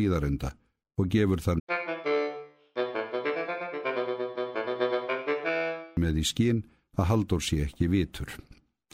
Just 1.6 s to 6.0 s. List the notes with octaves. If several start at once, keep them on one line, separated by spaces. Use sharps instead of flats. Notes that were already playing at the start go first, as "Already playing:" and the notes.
F3
E3
D3
B2
A2
B2
D3
E3
F3
F3
D3
C3
B2
B2
B2
B2
A2
B2
B2
B2
C3
D3
E3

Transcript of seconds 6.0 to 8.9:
með í skín að haldur sé ekki vitur.